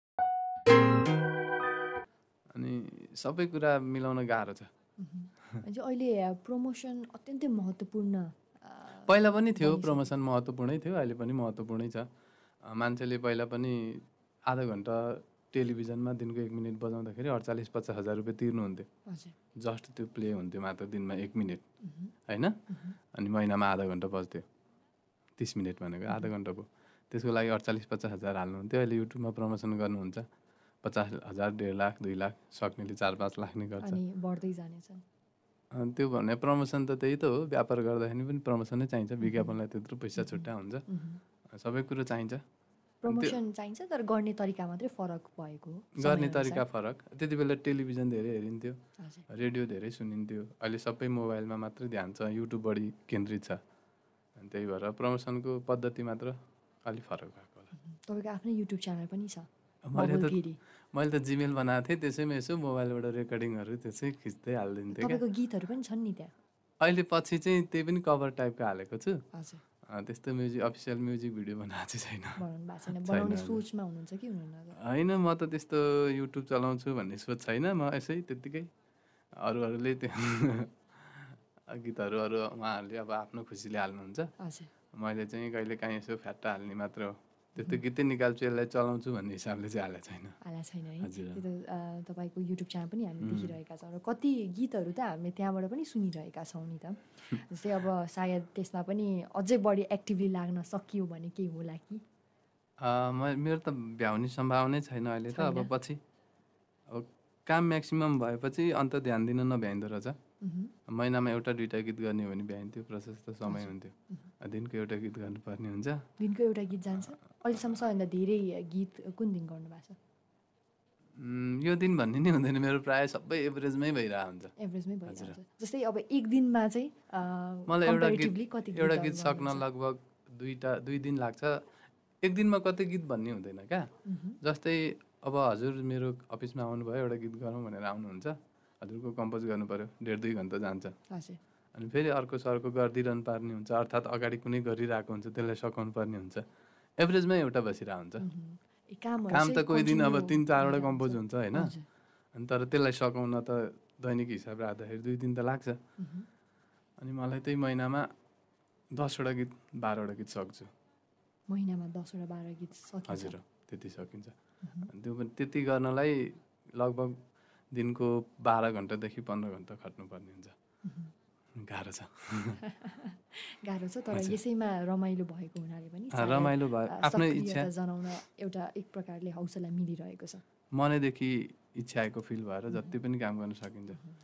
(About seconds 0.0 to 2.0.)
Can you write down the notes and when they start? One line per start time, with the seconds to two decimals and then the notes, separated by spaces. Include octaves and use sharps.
0.19 F#5
0.66 A#2 G3 C4 G#4 A#4 C5 E6
1.05 D#3 F#4 B4 G5
1.60 D#6 A6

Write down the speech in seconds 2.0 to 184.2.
अनि सबै कुरा मिलाउन गाह्रो छ। अहिले प्रमोसन अत्यन्तै महत्त्वपूर्ण पहिला पनि थियो प्रमोसन महत्त्वपूर्णै थियो अहिले पनि महत्त्वपूर्णै छ। मान्छेले पहिला पनि आधा घन्टा टेलिभिजनमा दिनको एक मिनट बजाउँदाखेरि अडचालिस पचास हजार रुपियाँ तिर्नुहुन्थ्यो। जस्ट त्यो प्ले हुन्थ्यो मात्र दिनमा एक मिनट। होइन? अनि महिनामा आधा घन्टा बज्थ्यो। तिस मिनट भनेको आधा घन्टाको। त्यसको लागि अडचालिस पचास हजार हाल्नुहुन्थ्यो। अहिले युट्युबमा प्रमोसन गर्नुहुन्छ। पचास हजार डेढ लाख दुई लाख सक्नेले चार पाँच लाख नै गर्छ। बढ्दै जानेछन् त्यो भने प्रमोसन त त्यही त हो। व्यापार गर्दाखेरि पनि प्रमोसनै चाहिन्छ। विज्ञापनलाई त्यत्रो पैसा छुट्टा हुन्छ। सबै कुरो चाहिन्छ। प्रमोसन चाहिन्छ तर गर्ने तरिका मात्रै फरक भएको गर्ने। तरिका फरक। त्यति बेला टेलिभिजन धेरै हेरिन्थ्यो रेडियो धेरै सुनिन्थ्यो। अहिले सबै मोबाइलमा मात्रै ध्यान छ युट्युब बढी केन्द्रित छ। अनि त्यही भएर प्रमोसनको पद्धति मात्र अलिक फरक भएको होला। तपाईँको आफ्नै युट्युब च्यानल पनि छ मैले त मैले त जिमेल बनाएको थिएँ त्यसैमा यसो मोबाइलबाट रेकर्डिङहरू त्यसै खिच्दै हालिदिन्थेँ गीतहरू पनि छन् नि त्यहाँ? अहिले पछि चाहिँ त्यही पनि कभर टाइपको हालेको छु। त्यस्तो म्युजिक अफिसियल म्युजिक भिडियो बनाएको चाहिँ छैन? होइन म त त्यस्तो युट्युब चलाउँछु भन्ने सोच छैन। म यसै त्यत्तिकै अरूहरूले त्यो गीतहरू अरू उहाँहरूले अब आफ्नो खुसीले हाल्नुहुन्छ। मैले चाहिँ कहिले काहीँ यसो फ्याट्टा हाल्ने मात्र हो। त्यस्तो गीतै निकाल्छु यसलाई चलाउँछु भन्ने हिसाबले चाहिँ हालेको छैन हालेको छैन है। त्यो त तपाईँको युट्युब च्यानल पनि हामी देखिरहेका छौँ र कति गीतहरू त हामीले त्यहाँबाट पनि सुनिरहेका छौँ नि त जस्तै अब सायद त्यसमा पनि अझै बढी एक्टिभली लाग्न सकियो भने केही होला कि म मेरो त भ्याउने सम्भावनै छैन अहिले त अब? पछि अब काम म्याक्सिमम् भएपछि अन्त ध्यान दिन नभ्याइँदो रहेछ। महिनामा एउटा दुइटा गीत गर्ने हो भने भ्याइन्थ्यो प्रशस्त समय हुन्थ्यो। दिनको एउटा गीत गर्नुपर्ने हुन्छ। दिनको एउटा गीत जान्छ। अहिलेसम्म सबैभन्दा धेरै गीत कुन दिन गर्नुभएको छ? यो दिन भन्ने नै हुँदैन। मेरो प्रायः सबै एभरेजमै भइरहेको हुन्छ। एभरेजमै जस्तै अब एक दिनमा चाहिँ मलाई एउटा गीत एउटा गीत सक्न? लगभग दुईवटा दुई दिन लाग्छ। एक दिनमा कति गीत भन्ने हुँदैन क्या जस्तै अब हजुर मेरो अफिसमा आउनुभयो एउटा गीत गरौँ भनेर आउनुहुन्छ। हजुरको कम्पोज गर्नु पऱ्यो डेढ दुई घन्टा जान्छ। अनि फेरि अर्को सर्को गरिदिरहनु पर्ने हुन्छ अर्थात् अगाडि कुनै गरिरहेको हुन्छ त्यसलाई सघाउनु पर्ने हुन्छ। एभरेजमै एउटा बसिरहेको हुन्छ काम त कोही दिन अब तिन चारवटा। कम्पोज हुन्छ होइन। अनि तर त्यसलाई सघाउन त दैनिक हिसाब राख्दाखेरि दुई दिन त लाग्छ। अनि मलाई त्यही महिनामा दसवटा गीत बाह्रवटा गीत सक्छु। महिनामा दसवटा बाह्र गीत हजुर त्यति सकिन्छ। त्यो पनि त्यति गर्नलाई लगभग दिनको बाह्र घन्टादेखि पन्ध्र घन्टा खट्नुपर्ने हुन्छ। गाह्रो छ। गाह्रो छ तर। यसैमा रमाइलो भएको हुनाले पनि रमाइलो भयो। आफ्नै इच्छा। जनाउन एउटा एक प्रकारले हौसला मिलिरहेको छ। मनैदेखि इच्छा आएको फिल भएर जति पनि काम गर्न सकिन्छ।